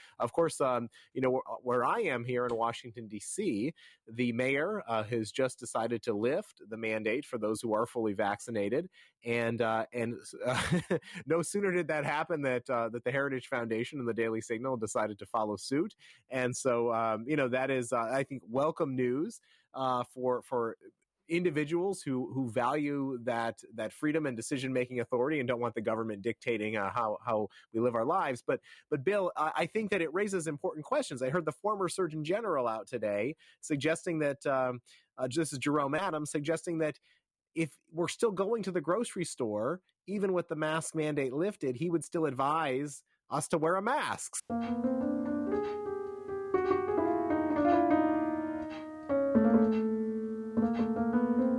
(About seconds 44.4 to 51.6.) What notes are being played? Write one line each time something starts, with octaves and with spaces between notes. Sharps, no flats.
A#3
B3
C4
D4
D4
G4
G#4
G4
G4
F#4
G4
F#4
G#4
E4
F4
D#4
D#4
D4
F4
E4
D#4
C#4
A3
A#3
A3
A3
A#3
A3
A#3
B3
C4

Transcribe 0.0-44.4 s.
Of course, um, you know, where, where, I am here in Washington, D.C., the mayor uh, has just decided to lift the mandate for those who are fully vaccinated. And uh, and uh, no sooner did that happen that uh, that the Heritage Foundation and the Daily Signal decided to follow suit. And so, um, you know, that is, uh, I think, welcome news uh, for for individuals who who value that that freedom and decision making authority and don't want the government dictating uh, how how we live our lives. But but Bill, I, I, think that it raises important questions. I heard the former Surgeon General out today suggesting that um, uh, this is Jerome Adams suggesting that if we're still going to the grocery store, even with the mask mandate lifted, he would still advise us to wear a mask.